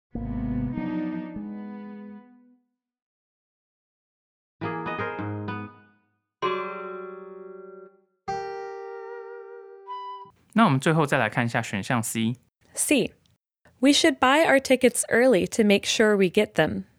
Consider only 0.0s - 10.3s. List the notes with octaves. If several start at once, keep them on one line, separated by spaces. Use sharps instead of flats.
G#1 C3 G#3 A#3 B3
F3 F#3 B3 D4 D#4
G#3 B3
E3 A#3 G#4
B3 D#5
G#4 A#4 C5
G#2
B3
F#3 G3 F#4 G#4 C6
G4 A#4
B5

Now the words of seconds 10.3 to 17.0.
那我们最后再来看一下选项 C。C. We should buy our tickets early to make sure we get them.